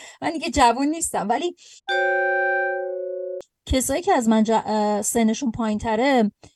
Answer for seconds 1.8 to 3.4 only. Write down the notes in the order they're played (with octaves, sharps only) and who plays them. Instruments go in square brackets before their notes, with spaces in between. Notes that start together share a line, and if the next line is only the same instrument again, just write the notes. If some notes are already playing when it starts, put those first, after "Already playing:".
[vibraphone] F#4 C5 C#5 [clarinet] G5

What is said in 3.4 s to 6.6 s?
کسایی که از من سنشون پایین تره